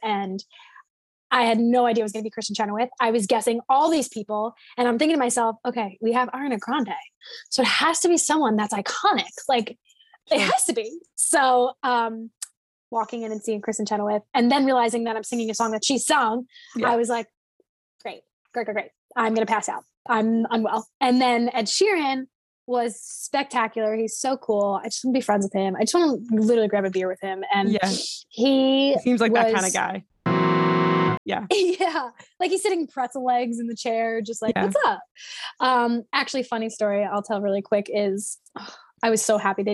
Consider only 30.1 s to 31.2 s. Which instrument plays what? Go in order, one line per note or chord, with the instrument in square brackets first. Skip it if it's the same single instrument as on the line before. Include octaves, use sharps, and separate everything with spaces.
[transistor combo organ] A#2 E3 F#3 C4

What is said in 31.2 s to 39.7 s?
Yeah. Yeah. Like he's sitting pretzel legs in the chair, just like, yeah. what's up? Um, actually, funny story I'll tell really quick is oh, I was so happy they